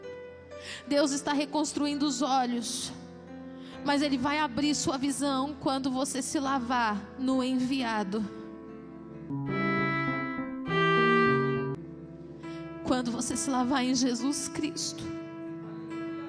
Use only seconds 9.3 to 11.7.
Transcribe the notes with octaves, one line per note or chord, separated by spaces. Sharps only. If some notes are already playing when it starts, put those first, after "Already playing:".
Already playing: C#3
G3 E4
C#3
C4
C4
E3 G4
A#3
C#3
C#3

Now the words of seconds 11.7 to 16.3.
Quando você se lavar em Jesus Cristo.